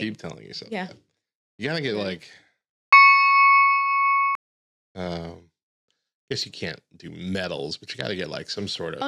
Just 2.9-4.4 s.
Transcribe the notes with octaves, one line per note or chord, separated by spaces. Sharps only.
C#6 C#7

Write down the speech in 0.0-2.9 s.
Keep telling yourself. Yeah. that. You gotta get Yeah. like